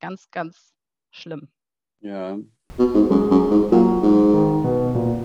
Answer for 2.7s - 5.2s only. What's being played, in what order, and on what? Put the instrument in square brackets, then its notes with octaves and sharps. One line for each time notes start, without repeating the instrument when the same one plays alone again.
[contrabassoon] B2
G#2
[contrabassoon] F#2 [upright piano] G#3
[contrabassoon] F#2
G#2
[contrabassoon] A#2 [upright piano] F#3
[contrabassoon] G#2
[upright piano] D#3
B2
A#2